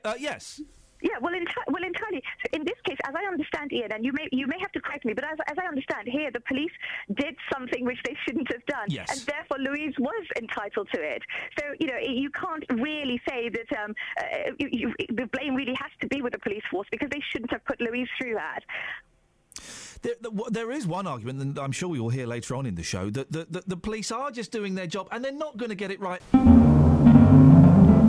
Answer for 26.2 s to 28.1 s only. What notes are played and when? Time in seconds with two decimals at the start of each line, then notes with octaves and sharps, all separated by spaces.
26.34 C4
26.46 E2 A#3
26.63 D3
26.80 E2
26.97 D3
27.06 A#3
27.15 G2 C4
27.32 D3
27.48 G2 E3
27.63 D3 F3
27.76 G3
27.82 E2
27.88 A3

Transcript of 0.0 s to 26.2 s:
Uh, yes. Yeah, well, enti- well, entirely. So in this case, as I understand, Iain, and you may you may have to correct me, but as, as I understand, here the police did something which they shouldn't have done, Yes. and therefore Louise was entitled to it. So you know, you can't really say that um, uh, you, you, the blame really has to be with the police force because they shouldn't have put Louise through that. There, there- is one argument, and I'm sure we will hear later on in the show, that the, the, the police are just doing their job, and they're not going to get it right